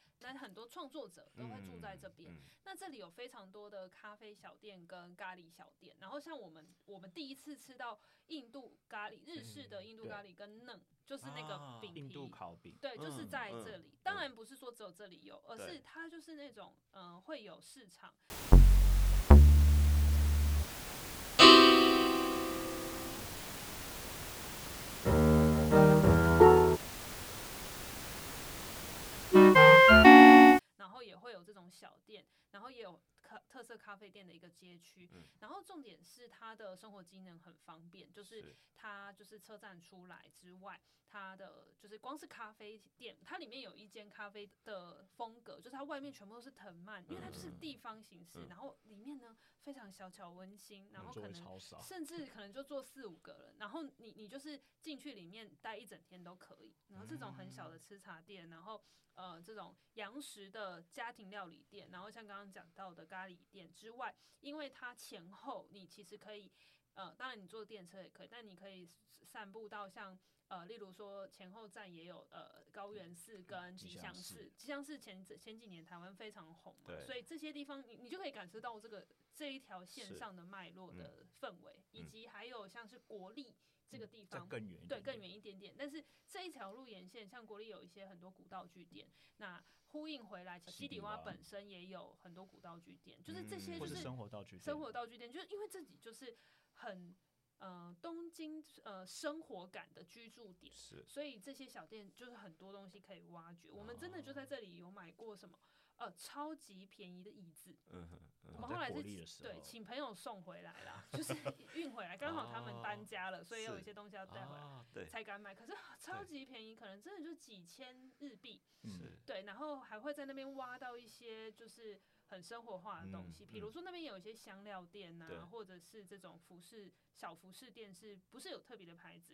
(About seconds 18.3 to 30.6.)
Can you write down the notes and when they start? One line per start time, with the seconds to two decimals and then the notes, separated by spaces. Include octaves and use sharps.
18.52 F#1
19.30 D2
21.39 B3 C4 E4 F#4 G4 C5
25.04 D#2
25.70 D#3 G3
26.02 E2
26.40 F#4 A4 A#5
29.34 G3 D#4 F#4
29.55 D#3 F3 C5
29.89 D2 A3 F6
30.04 A#3 C#4 D4 F#4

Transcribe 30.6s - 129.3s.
然后也会有这种小店，然后也有咖特色咖啡店的一个街区。嗯然后重点是它的生活机能很方便，就是是它就是车站出来之外，它的就是光是咖啡店，它里面有一间咖啡的风格，就是它外面全部都是藤蔓，因为它就是地方形式，嗯然后里面呢非常小巧温馨，然后可能甚至可能就坐四五个人，然后你你就是进去里面待一整天都可以。然后这种很小的吃茶店，然后呃这种洋食的家庭料理店，然后像刚刚讲到的咖喱店之外，因为它前后你其实可以呃，当然你坐电车也可以，但你可以散步到像。呃，例如说前后站也有呃高原寺跟吉祥寺寺，吉祥寺前前几年台湾非常红嘛，所以这些地方你你就可以感受到这个这一条线上的脉络的氛围，以嗯及还有像是国立这个地再方。更远，对，更远一点点，但是这一条路沿线，像国立有一些很多古道具店，那呼应回来，西底洼本身也有很多古道具店，就是这些嗯就是生活道具店，生活道具店，就是因为这里就是很呃东京呃生活感的居住点，是。所以这些小店就是很多东西可以挖掘。我们真的就在这里有买过什么呃超级便宜的椅子，嗯我们后来是对请朋友送回来啦， 就是运回来，刚好他们搬家了，所以有一些东西要带回来。才敢买，可是超级便宜，可能真的就几千日币，嗯是。对，然后还会在那边挖到一些就是很生活化的东西，嗯比如说那边有一些香料店对呐、或者是这种服饰小服饰店，是不是有特别的牌子？